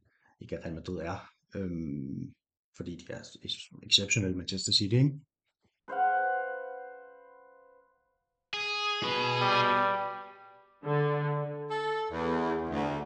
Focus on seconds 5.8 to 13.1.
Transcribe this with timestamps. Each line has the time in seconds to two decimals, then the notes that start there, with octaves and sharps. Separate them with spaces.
5.88 B4 C5 F5 F#5
8.54 G#4
9.03 F#4 B4
9.41 G3
10.85 D3
11.71 A4
12.11 E2
12.70 D2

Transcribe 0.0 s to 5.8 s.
ikke at Real Madrid er. Øhm, fordi de er exceptionelle Manchester City, ikke?